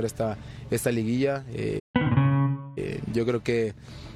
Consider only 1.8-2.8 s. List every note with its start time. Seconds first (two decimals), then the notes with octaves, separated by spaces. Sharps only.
1.96 B3
2.01 D#3
2.06 C3
2.11 A#2
2.17 C#3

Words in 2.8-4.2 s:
yo creo que